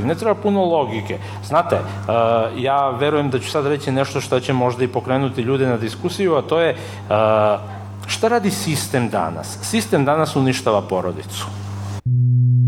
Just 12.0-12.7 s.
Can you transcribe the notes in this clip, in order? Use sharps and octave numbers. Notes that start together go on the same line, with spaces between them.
B2